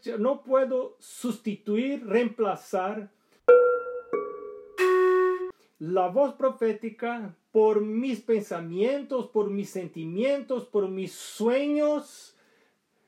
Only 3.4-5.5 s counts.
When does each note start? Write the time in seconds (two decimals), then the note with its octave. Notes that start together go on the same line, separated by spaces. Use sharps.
3.48 B4
4.13 G#4
4.79 F#4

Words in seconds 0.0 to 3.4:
no puedo sustituir, reemplazar